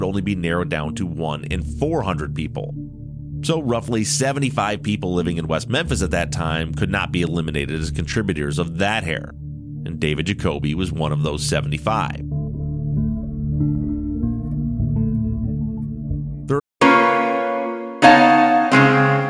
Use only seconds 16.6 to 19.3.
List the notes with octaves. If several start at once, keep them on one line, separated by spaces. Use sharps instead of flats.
A#3 C#4 F4 B4 C#5
B3 D#4 C#5 F5 A5
C#3 F#3 G#3 C4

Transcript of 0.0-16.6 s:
only be narrowed down to 1 in 400 people. So, roughly 75 people living in West Memphis at that time could not be eliminated as contributors of that hair, and David Jacoby was one of those 75. There